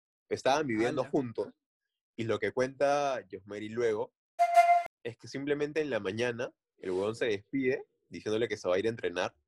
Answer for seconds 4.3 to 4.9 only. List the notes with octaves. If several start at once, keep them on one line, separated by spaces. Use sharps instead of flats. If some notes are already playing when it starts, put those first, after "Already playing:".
F5
F5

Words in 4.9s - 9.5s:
es que simplemente en la mañana el huevón se despide diciéndole que se va a ir a entrenar.